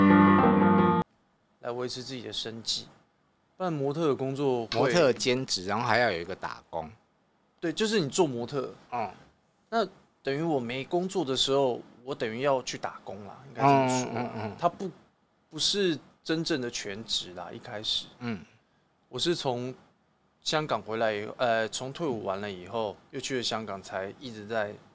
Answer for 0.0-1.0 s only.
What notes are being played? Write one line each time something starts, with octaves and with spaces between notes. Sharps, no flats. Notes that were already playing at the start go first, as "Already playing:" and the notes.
Already playing: G2 D4
F3
F3
C4
G2 A#3
F3
F3